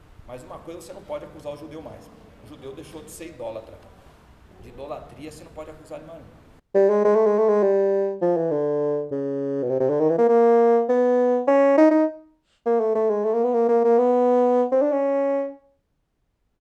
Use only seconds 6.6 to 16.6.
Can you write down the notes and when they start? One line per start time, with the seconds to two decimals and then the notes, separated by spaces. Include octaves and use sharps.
6.75 G3
6.90 G#3
7.05 G#3
7.15 A3
7.26 G#3
7.38 A3
7.49 G#3
7.63 G3
8.22 F3
8.37 E3
8.51 D3
9.11 C#3
9.63 B2
9.70 C3
9.80 C3
9.90 D3
10.00 D#3
10.09 E3
10.19 A#3
10.29 A#3
10.89 B3
11.48 C#4
11.78 D#4
11.91 D#4
12.66 A#3
12.80 A3
12.95 A3
13.10 G#3
13.25 A3
13.34 A#3
13.44 B3
13.54 A#3
13.69 A#3
13.84 A#3
13.98 B3
14.72 C4
14.82 D4
14.92 C#4